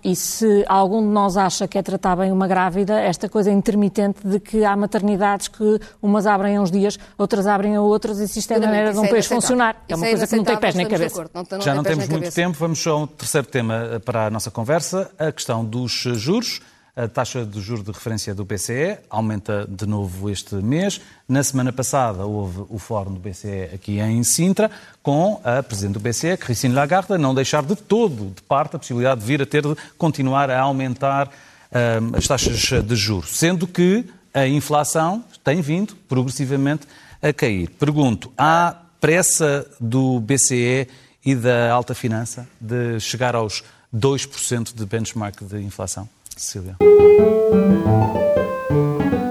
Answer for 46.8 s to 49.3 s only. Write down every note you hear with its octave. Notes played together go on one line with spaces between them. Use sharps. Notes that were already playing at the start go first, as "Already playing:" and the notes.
G#4
G#4
A3
G3
E3
A2
A5
D5
C5
D3
C#4
B3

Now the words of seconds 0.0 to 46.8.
E se algum de nós acha que é tratar bem uma grávida, esta coisa intermitente de que há maternidades que umas abrem a uns dias, outras abrem a outros, e se isto é maneira de um é país funcionar. É uma coisa que não tem pés nem cabeça. Não, não Já não temos muito tempo, vamos ao terceiro tema para a nossa conversa, a questão dos juros. A taxa de juros de referência do BCE aumenta de novo este mês. Na semana passada houve o fórum do BCE aqui em Sintra, com a Presidente do BCE, Christine Lagarde, não deixar de todo de parte a possibilidade de vir a ter de continuar a aumentar um, as taxas de juros, sendo que a inflação tem vindo progressivamente a cair. Pergunto, há pressa do BCE e da alta finança de chegar aos 2% de benchmark de inflação? Cecília?